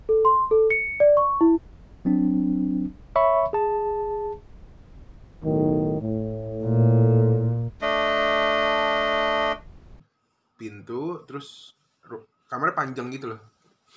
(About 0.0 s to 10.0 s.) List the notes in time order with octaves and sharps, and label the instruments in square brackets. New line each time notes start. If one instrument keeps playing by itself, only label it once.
[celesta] A4
C6
A4
C#7
D5
C#6
E4
[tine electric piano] F#3 C4 D4
C#5 E5 B5 C#6
G#4 A5
[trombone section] B1 A2 D#3
A2
[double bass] A#2
[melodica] A3 D4 D#5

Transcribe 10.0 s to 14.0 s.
pintu terus ru- kamarnya panjang gitu loh